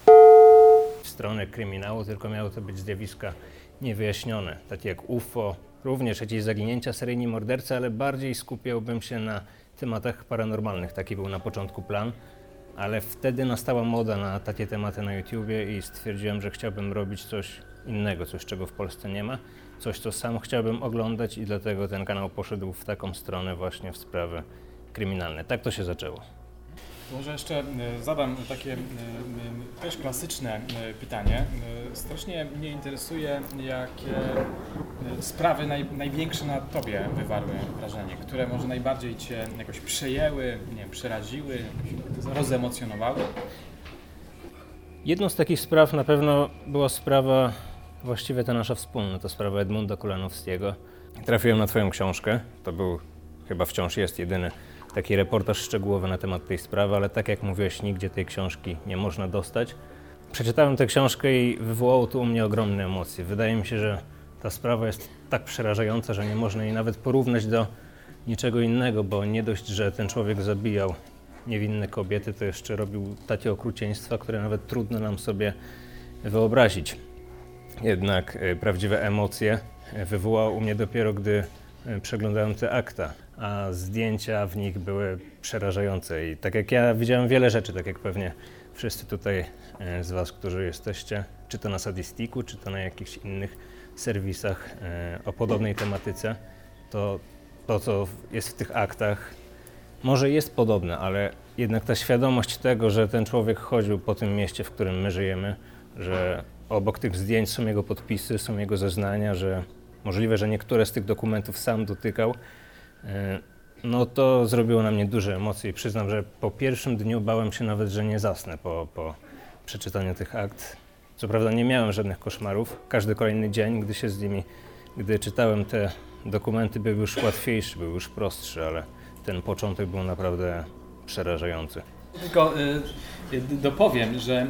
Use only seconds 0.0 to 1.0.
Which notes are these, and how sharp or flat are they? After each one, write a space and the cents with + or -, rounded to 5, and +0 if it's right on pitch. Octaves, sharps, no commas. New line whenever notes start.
A4 +0 F5 +45